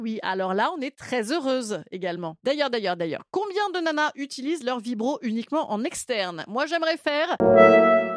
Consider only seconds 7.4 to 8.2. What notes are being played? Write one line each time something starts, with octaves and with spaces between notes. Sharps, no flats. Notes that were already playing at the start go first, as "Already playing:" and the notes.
Already playing: A2 F#3 A#3
E5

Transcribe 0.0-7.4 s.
oui. Alors là, on est très heureuse également. D'ailleurs, d'ailleurs, d'ailleurs, combien de nanas utilisent leur vibro uniquement en externe Moi, j'aimerais faire